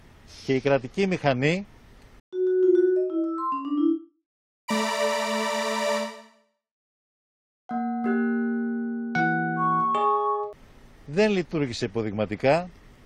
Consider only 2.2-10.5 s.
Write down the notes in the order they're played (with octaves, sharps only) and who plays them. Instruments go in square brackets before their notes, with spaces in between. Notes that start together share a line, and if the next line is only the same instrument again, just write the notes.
[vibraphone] F#4
F#4
F4
F#4
D#5
E4
E6
C6
C#4
D4
E4
[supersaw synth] A3 D5 A#5 B5 D7
[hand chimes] A#3 F#5
A#3 G4 F#6
[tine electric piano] E3 F#5
[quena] C#6
[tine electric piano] G#4 [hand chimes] D#5